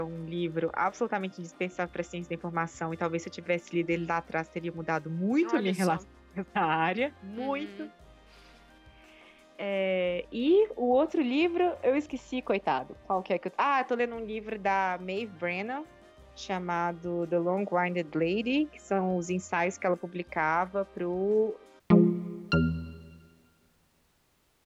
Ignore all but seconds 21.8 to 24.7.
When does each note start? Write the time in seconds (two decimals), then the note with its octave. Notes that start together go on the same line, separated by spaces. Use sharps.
21.90 F3 G#3
22.52 E2 F6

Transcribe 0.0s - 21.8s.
um livro absolutamente indispensável para a ciência da informação, e talvez se eu tivesse lido ele lá atrás teria mudado muito Olha a minha só. relação com essa área, muito. Uhum. É, e o outro livro, eu esqueci, coitado. Qual que é que eu. Ah, tô lendo um livro da Maeve Brennan, chamado The Long Winded Lady, que são os ensaios que ela publicava pro